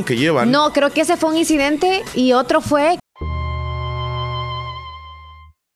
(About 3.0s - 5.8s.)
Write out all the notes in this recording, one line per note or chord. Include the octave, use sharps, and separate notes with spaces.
D#2 B2 C6